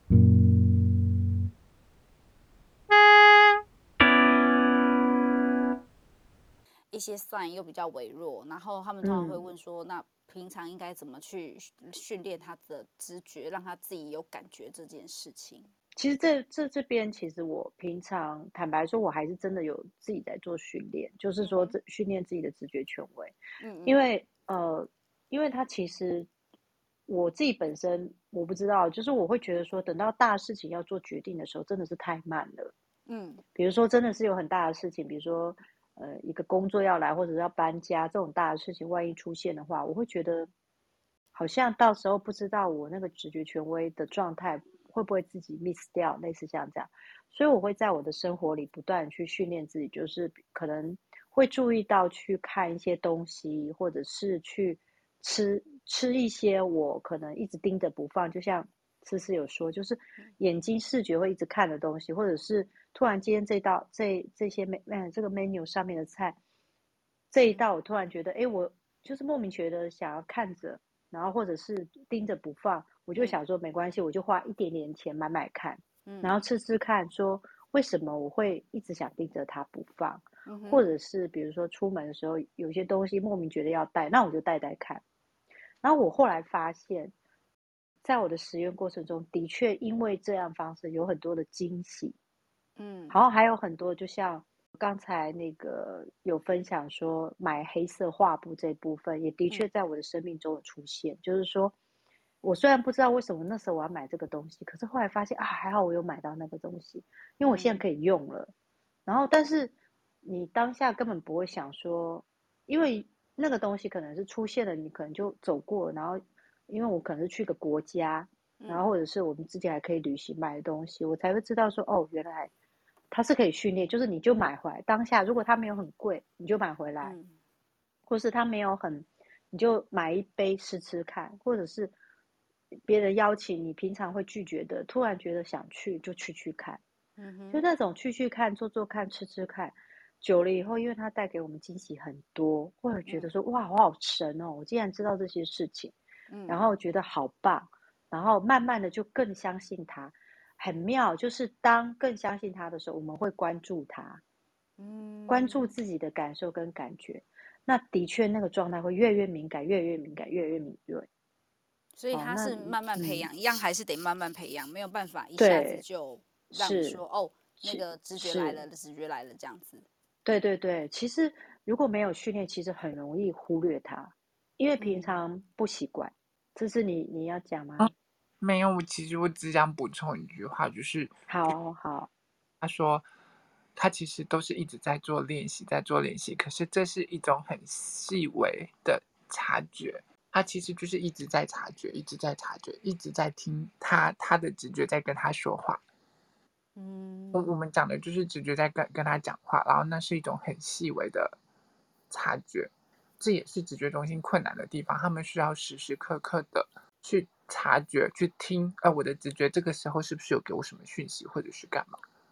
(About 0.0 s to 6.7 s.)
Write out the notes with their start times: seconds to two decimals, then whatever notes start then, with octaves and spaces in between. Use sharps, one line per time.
0.10 F#2 A#2
2.91 G#4
4.01 B3 C#4 E4 D5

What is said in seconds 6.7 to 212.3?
一些 sign 又比较微弱，然后他们通常会问说，嗯、那平常应该怎么去 训练他的直觉，让他自己有感觉这件事情？其实这这这边，其实我平常坦白说，我还是真的有自己在做训练，就是说这训练自己的直觉权威。嗯，因为呃，因为他其实。我自己本身我不知道，就是我会觉得说，等到大事情要做决定的时候，真的是太慢了。嗯，比如说真的是有很大的事情，比如说呃一个工作要来，或者是要搬家这种大的事情，万一出现的话，我会觉得 好像到时候不知道我那个直觉权威的状态会不会自己 miss 掉，类似像这样，所以我会在我的生活里不断去训练自己，就是可能会注意到去看一些东西，或者是去吃。吃一些我可能一直盯着不放，就像思思有说，就是 眼睛视觉会一直看的东西，或者是突然间这道这这些 men 这个 menu 上面的菜，这一道我突然觉得，哎，我就是莫名觉得想要看着，然后或者是盯着不放，我就想说没关系，我就花一点点钱买买看，然后吃吃看，说为什么我会一直想盯着它不放，或者是比如说出门的时候有些东西莫名觉得要带，那我就带带看。然后我后来发现，在我的实验过程中，的确因为这样方式有很多的惊喜，嗯，然后还有很多，就像刚才那个有分享说买黑色画布这部分，也的确在我的生命中有出现。嗯、就是说，我虽然不知道为什么那时候我要买这个东西，可是后来发现啊，还好我有买到那个东西，因为我现在可以用了。嗯、然后，但是你当下根本不会想说，因为。那个东西可能是出现了，你可能就走过，然后因为我可能是去个国家，然后或者是我们之前还可以旅行买的东西，我才会知道说哦，原来它是可以训练，就是你就买回来当下，如果它没有很贵，你就买回来，嗯、或是它没有很，你就买一杯试吃看，或者是别人邀请你平常会拒绝的，突然觉得想去就去去看，嗯哼，就那种去去看、做做看、吃吃看。久了以后，因为它带给我们惊喜很多，或者觉得说、嗯、哇，我好神哦，我竟然知道这些事情，嗯，然后觉得好棒，然后慢慢的就更相信它，很妙。就是当更相信它的时候，我们会关注它，嗯，关注自己的感受跟感觉，那的确那个状态会越来越敏感，越来越敏感，越来越敏锐。所以它是慢慢培养，哦、一样还是得慢慢培养，没有办法一下子就让你说哦，那个直觉来了，直觉来了这样子。对对对，其实如果没有训练，其实很容易忽略它，因为平常不习惯。这是你你要讲吗？啊，没有，我其实我只想补充一句话，就是好好。他说他其实都是一直在做练习，在做练习，可是这是一种很细微的察觉，他其实就是一直在察觉，一直在察觉，一直在听他他的直觉在跟他说话。嗯，我我们讲的就是直觉在跟跟他讲话，然后那是一种很细微的察觉，这也是直觉中心困难的地方。他们需要时时刻刻的去察觉、去听，呃，我的直觉这个时候是不是有给我什么讯息，或者是干嘛？